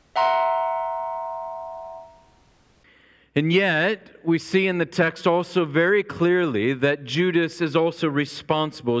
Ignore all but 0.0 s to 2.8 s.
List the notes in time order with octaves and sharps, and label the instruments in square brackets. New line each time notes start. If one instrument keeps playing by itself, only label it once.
[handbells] E5 F#5 A#5 C6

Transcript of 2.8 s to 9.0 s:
And yet, we see in the text also very clearly that Judas is also responsible.